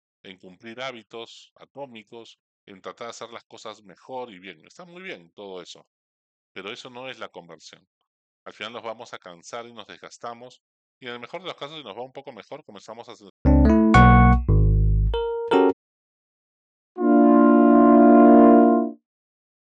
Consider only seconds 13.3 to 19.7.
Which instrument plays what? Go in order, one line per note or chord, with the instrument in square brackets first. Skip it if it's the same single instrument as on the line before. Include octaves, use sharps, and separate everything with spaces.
[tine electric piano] C#2 C4 D4
A3 E4
B1 A#3 F#5 C#6
G#1
A#4
C#4 F#4 G4 A4 A#4
[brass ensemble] A#3 D4 E4 F4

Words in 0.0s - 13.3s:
en cumplir hábitos atómicos, en tratar de hacer las cosas mejor y bien. Está muy bien todo eso, pero eso no es la conversión. Al final nos vamos a cansar y nos desgastamos, y en el mejor de los casos, si nos va un poco mejor, comenzamos a